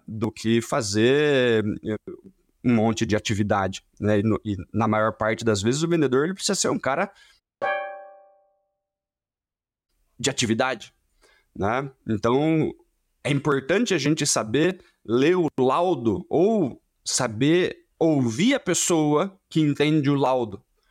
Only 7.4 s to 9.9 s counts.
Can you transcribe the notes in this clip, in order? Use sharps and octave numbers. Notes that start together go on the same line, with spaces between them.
C#5 D5 G5